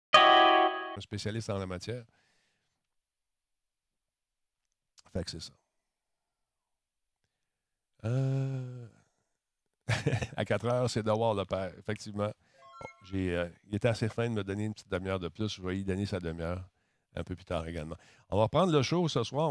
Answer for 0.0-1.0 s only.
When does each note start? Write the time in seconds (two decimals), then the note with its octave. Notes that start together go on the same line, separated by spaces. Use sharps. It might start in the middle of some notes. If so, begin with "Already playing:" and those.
0.14 E4 F#4 G4 C#5 D#5